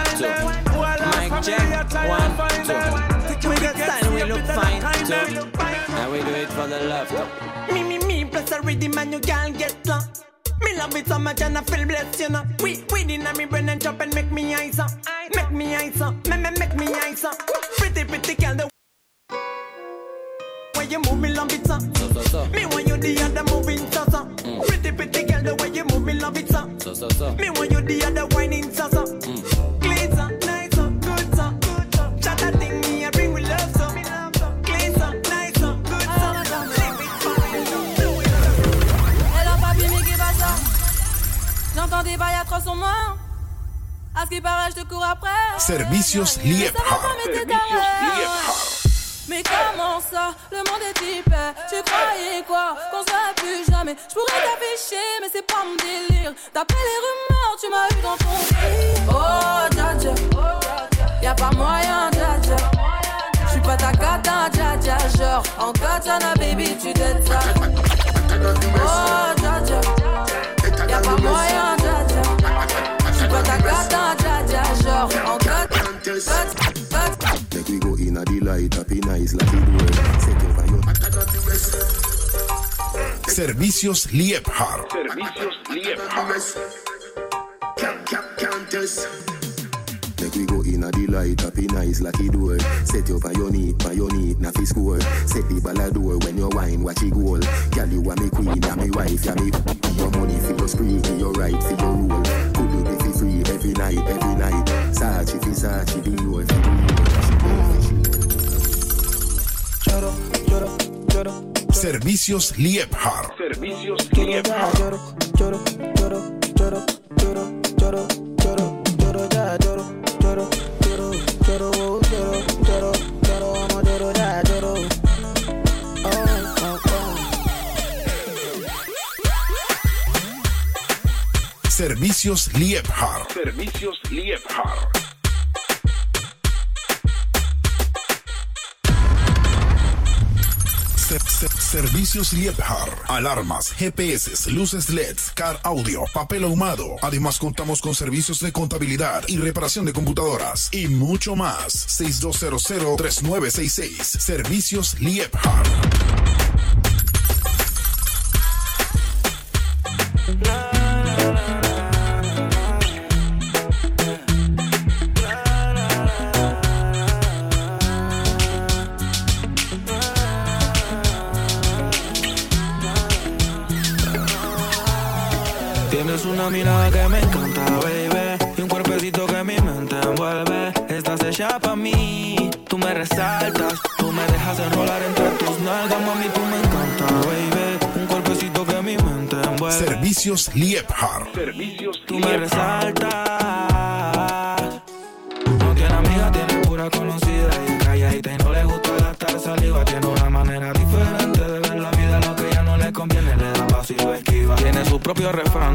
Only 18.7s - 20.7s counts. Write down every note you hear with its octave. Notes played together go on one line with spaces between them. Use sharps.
G4 B4 C#5
F4
C5
D#5